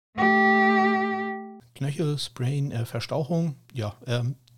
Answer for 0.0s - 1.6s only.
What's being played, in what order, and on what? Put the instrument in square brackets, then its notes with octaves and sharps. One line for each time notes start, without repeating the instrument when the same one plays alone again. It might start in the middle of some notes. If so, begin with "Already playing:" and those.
[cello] A3 G4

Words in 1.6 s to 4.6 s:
Knöchel, Sprain, äh, Verstauchung. Ja, ähm,